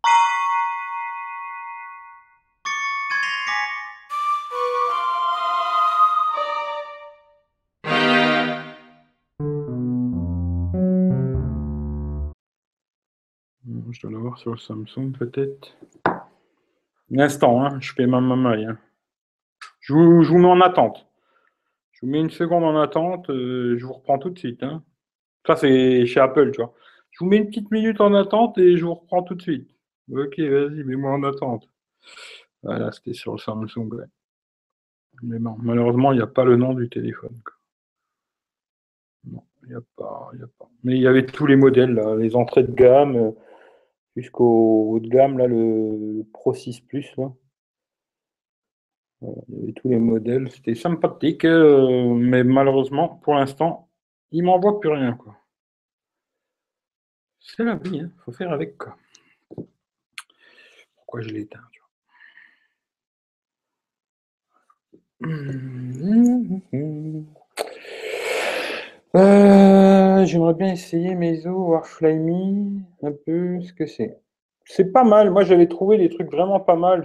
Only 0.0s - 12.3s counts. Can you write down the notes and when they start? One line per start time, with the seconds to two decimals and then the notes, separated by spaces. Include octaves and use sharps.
0.04 A#5 C#6 F#6 B6 C7 D#7
2.65 C#6 D6 A6 C#7
3.10 C6 G#6 A6 D#7
3.23 G#6 A#6 C7 D#7 F7 G7
3.47 G#5 D6 A#6 B6 C#7
4.11 D6
4.51 B4 C#6 D6
4.88 F5 C6
5.33 D#6
6.31 D5 A#5
7.88 D#3 B3 G4 D#5 F5 G5
9.40 D3
9.68 B2
10.12 F2
10.74 F#3
11.10 C3
11.34 D2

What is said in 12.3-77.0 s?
non. je dois l'avoir sur le Samsung peut-être. Un instant, hein, je fais ma maille. Hein. Je, vous, je, vous, mets en attente. Je vous mets une seconde en attente, euh, je vous reprends tout de suite. Hein. Ça, c'est chez Apple, tu vois. Je vous mets une petite minute en attente et je vous reprends tout de suite. Ok, vas-y, mets-moi en attente. Voilà, c'était sur le Samsung. Mais bon, malheureusement, il n'y a pas le nom du téléphone. Non. Il pas, a pas. Mais il y avait tous les modèles, les entrées de gamme, euh, jusqu'au haut de gamme, là, le, Pro 6 Plus. Il y avait tous les modèles. C'était sympathique, euh, mais malheureusement, pour l'instant, il m'envoie plus rien. C'est la vie, il hein. faut faire avec. Quoi. Pourquoi je l'ai euh, j'aimerais bien essayer Meizu Warfly un peu ce que c'est. C'est pas mal. Moi, j'avais trouvé des trucs vraiment pas mal.